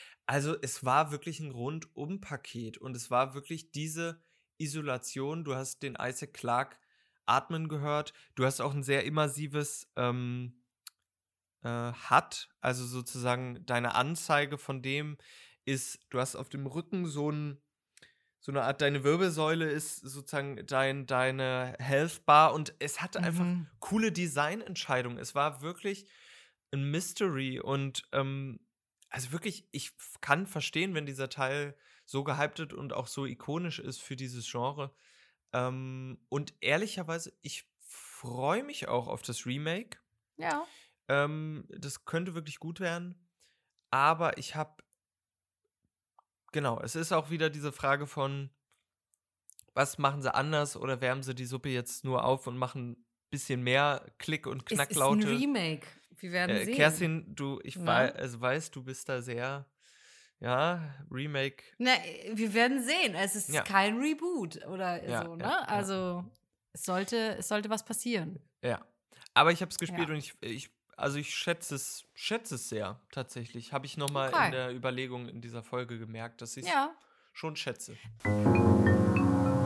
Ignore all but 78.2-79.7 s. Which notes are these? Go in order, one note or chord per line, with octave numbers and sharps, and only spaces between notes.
G#2 G#3
F#2 A#2
C4
G#2
G#2 F#3
C#4
C3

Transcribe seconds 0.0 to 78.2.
also es war wirklich ein Rundum-Paket und es war wirklich diese Isolation. Du hast den Isaac Clarke atmen gehört. Du hast auch ein sehr immersives ähm, äh, HUD, also sozusagen deine Anzeige von dem ist, du hast auf dem Rücken so ein so eine Art, deine Wirbelsäule ist sozusagen dein, deine Health Bar und es hatte mhm. einfach coole Designentscheidungen. Es war wirklich ein Mystery und ähm, also wirklich, ich kann verstehen, wenn dieser Teil so gehypt wird und auch so ikonisch ist für dieses Genre. Ähm, und ehrlicherweise, ich freue mich auch auf das Remake. Ja. Ähm, das könnte wirklich gut werden. Aber ich habe. Genau, es ist auch wieder diese Frage von, was machen sie anders oder wärmen sie die Suppe jetzt nur auf und machen ein bisschen mehr Klick- und Knacklaute? Es ist ein Remake. Wir werden äh, sehen. Kerstin, du, ich ja. weiß, also weißt, du bist da sehr, ja, Remake. Na, wir werden sehen. Es ist ja. kein Reboot oder ja, so, ne? also es sollte, es sollte was passieren. Ja. Aber ich habe es gespielt und ich, ich, also ich schätze es, schätze es sehr tatsächlich. Habe ich nochmal okay. in der Überlegung in dieser Folge gemerkt, dass ich es schon schätze